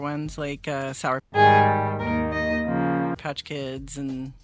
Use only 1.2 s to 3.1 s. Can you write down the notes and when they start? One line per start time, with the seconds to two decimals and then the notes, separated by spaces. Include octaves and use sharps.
1.34 G#2 D#3 G3 G#4
1.99 D#2 D#3 A#3 D#4 A#4
2.33 D#5
2.65 C#3 F3 A#3